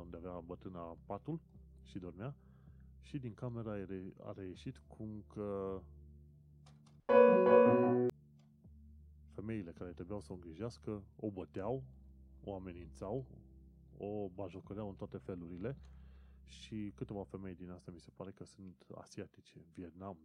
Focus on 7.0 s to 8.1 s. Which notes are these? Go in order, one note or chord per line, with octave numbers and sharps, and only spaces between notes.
A#3 B4 C#5
F#3
A#3 B4 C#5
B2
B2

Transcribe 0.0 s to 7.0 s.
unde avea bătrâna patul și dormea și din camera a reieșit cum că